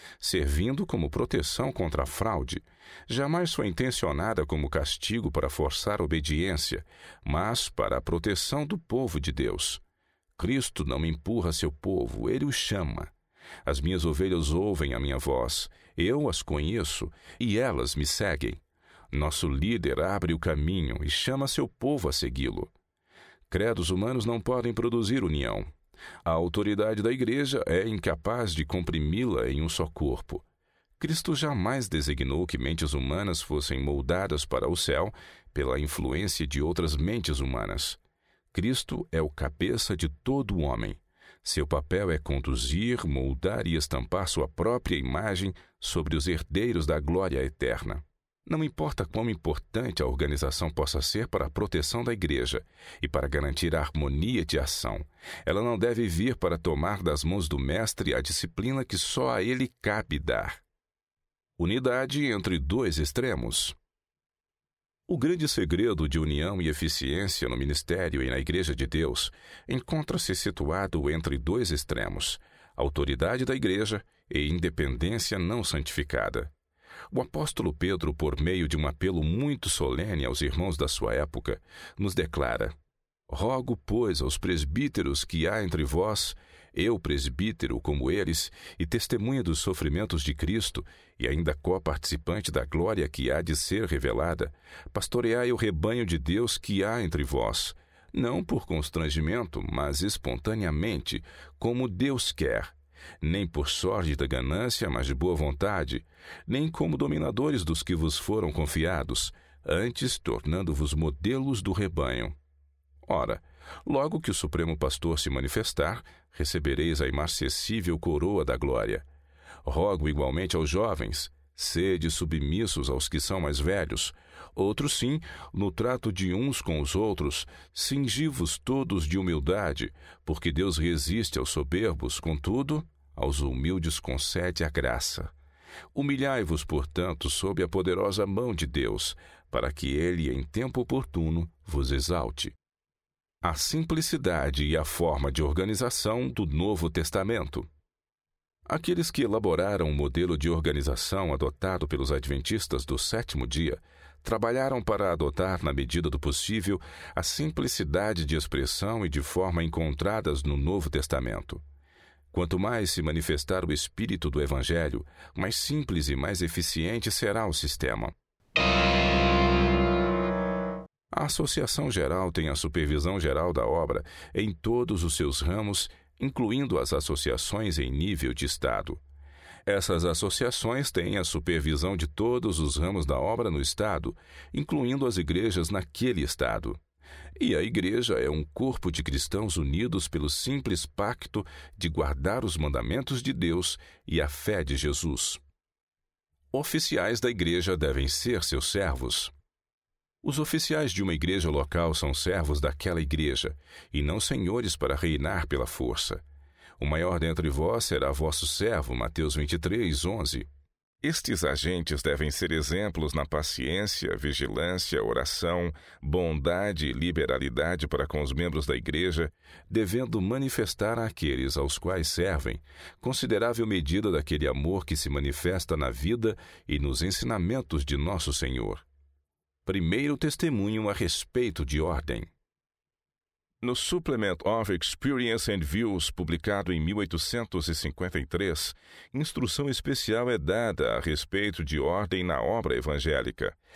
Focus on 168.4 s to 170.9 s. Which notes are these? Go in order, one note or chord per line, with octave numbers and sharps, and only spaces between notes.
C2 D#3 E3 F#3 F4 D#5